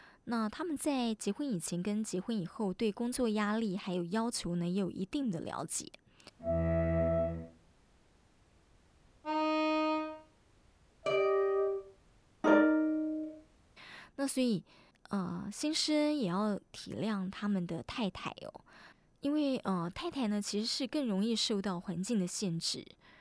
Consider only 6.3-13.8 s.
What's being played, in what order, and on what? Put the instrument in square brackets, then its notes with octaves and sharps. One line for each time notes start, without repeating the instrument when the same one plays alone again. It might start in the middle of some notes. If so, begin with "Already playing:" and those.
[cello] E2 [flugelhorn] E5
[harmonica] D#4
[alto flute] G4 [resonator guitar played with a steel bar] D5 [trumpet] D#5
[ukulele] D#4 A#4 D5